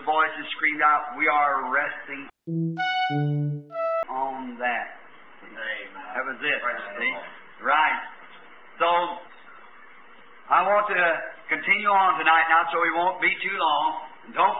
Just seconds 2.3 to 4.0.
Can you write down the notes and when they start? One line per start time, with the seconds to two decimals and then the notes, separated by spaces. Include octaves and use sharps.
2.47 E3
2.78 F#5
3.10 D3
3.72 E5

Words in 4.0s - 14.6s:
on that. Amen. That was it. Right. So, I want to continue on tonight now so we won't be too long. And don't